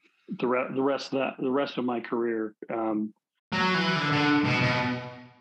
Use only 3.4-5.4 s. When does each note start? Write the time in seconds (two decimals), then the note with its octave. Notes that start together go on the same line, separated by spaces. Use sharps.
3.52 F#3
3.74 E3
3.96 D3
4.12 D3
4.44 B2
4.61 B2